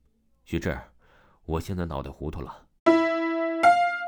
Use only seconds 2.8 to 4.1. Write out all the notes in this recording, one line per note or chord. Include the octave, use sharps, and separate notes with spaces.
E4
F5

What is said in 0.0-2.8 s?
：“许志，我现在脑袋糊涂了。”